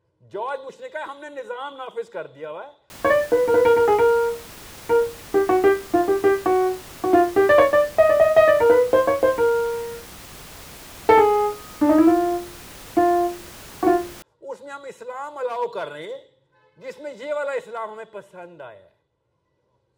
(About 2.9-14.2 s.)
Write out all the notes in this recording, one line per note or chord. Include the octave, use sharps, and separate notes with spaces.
C#5
D5
B4
A#4
B4
A#4
A#4
G#4
A#4
A#4
G4
F#4
G4
F4
G4
G4
F#4
F#4
F4
G4
D5
C#5
D5
D#5
D5
D#5
D#5
D5
A#4
B4
C5
C#5
C5
A#4
A4
G#4
D4
D#4
E4
F4
F4
F#4
F4